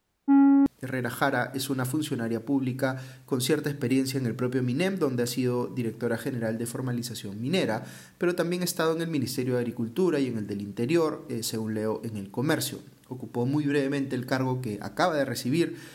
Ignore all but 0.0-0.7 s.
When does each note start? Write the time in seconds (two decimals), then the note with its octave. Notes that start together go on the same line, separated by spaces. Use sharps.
0.28 C#4